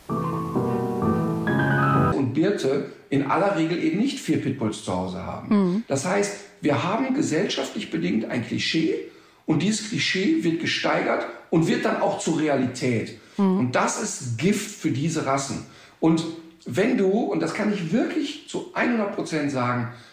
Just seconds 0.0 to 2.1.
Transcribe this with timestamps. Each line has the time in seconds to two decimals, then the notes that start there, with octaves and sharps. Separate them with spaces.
0.09 C3 E3 A3 D6
0.16 C#6
0.24 C6
0.33 C#6
0.55 B2 G3 A#3
1.02 A2 E3 A3 D6
1.47 C#3 F3 G#3 G#6
1.59 G6
1.71 F#6
1.78 D#6
1.83 E6
1.93 A2 E3 G3 D#6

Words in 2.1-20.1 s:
und Birte, in aller Regel eben nicht vier Pitbulls zu Hause haben. Das heißt, wir haben gesellschaftlich bedingt ein Klischee und dieses Klischee wird gesteigert und wird dann auch zur Realität. Und das ist Gift für diese Rassen. Und wenn du, und das kann ich wirklich zu 100 Prozent sagen,